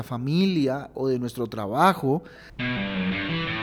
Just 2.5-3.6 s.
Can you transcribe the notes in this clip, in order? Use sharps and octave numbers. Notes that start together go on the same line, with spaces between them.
B2
G2
F#2
G2
E3
A2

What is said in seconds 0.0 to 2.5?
familia o de nuestro trabajo,